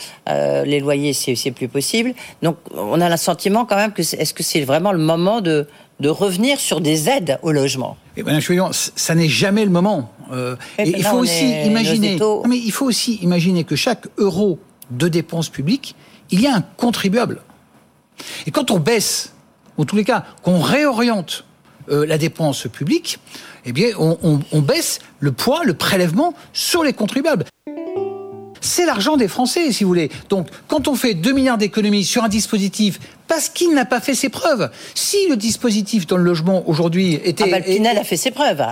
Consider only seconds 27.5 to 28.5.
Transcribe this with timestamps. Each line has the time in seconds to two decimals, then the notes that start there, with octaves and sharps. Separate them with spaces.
27.67 D4
27.77 E4
27.87 F#4
27.96 A2 G4
28.32 A2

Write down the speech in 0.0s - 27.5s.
les loyers, c'est plus possible. Donc, on a le sentiment quand même que est-ce que c'est vraiment le moment de de revenir sur des aides au logement? Eh ben, ça n'est jamais le moment. Euh, il faut aussi imaginer. mais il faut aussi imaginer que chaque euro de dépenses publiques, il y a un contribuable. Et quand on baisse, en tous les cas, qu'on réoriente la dépense publique, eh bien, on, on, baisse le poids, le prélèvement sur les contribuables.